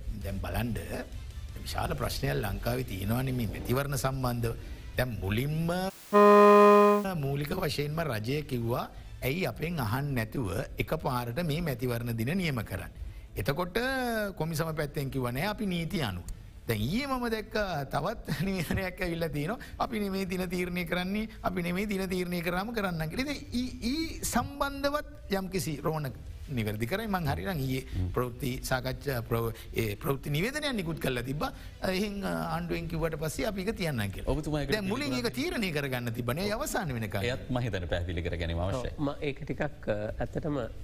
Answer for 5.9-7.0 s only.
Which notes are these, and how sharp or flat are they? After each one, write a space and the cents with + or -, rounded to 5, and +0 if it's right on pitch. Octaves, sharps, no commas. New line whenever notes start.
G#3 -15